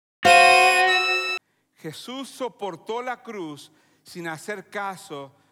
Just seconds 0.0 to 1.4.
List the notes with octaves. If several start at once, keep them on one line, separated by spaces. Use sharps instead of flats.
F#4 C5 F5 D#7
E6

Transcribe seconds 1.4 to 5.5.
Jesús soportó la cruz sin hacer caso